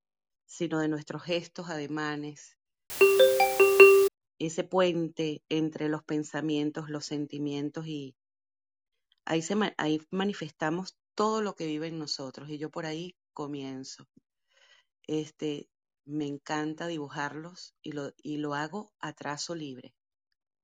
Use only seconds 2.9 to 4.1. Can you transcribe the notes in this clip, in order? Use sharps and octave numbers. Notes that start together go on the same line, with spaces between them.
G4
C5
G5
G4
G4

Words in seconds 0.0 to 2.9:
sino de nuestros gestos, ademanes,